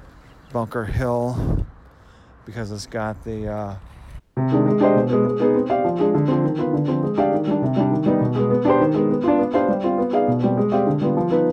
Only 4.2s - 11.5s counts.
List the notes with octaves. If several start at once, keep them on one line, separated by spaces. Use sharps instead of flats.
C3
D#3 G#3 D4
G#3
D4 G4 C5 D#5
B2
G#3 B3
G#3
B3 D#4 G#4
C4
G4 D5 F5
F3
G#3 D4 G#4
D3
F3 C4
D#3
B3 F4 B4
D3
F3 C4
G#3
D4 G4 D5 F5
D#3
G3 D4
C3
G3 D4
D#3
G3 B3 D#4
B2
G#3 B3
B3
D4 G4 C5
D#3
G#3 B3
B3
D4 F4
B3
D4 G4 C5 F5
G3
C4 F4
B3
D#4 G#4 D5 F5
B2
G3 C4
G#3
C4 G4 D5 F5
D3
G3 B3 F4
F3
B3 D#4 B4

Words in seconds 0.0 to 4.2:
Bunker Hill because it's got the uh,